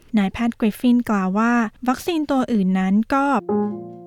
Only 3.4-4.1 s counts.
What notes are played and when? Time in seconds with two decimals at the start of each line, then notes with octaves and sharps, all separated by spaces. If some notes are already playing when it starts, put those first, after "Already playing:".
Already playing: F3
3.49 A#2 G#3 G#4
3.71 F3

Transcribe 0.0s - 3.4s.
นายแพทย์กริฟฟินกล่าวว่าวัคซีนตัวอื่นนั้นก็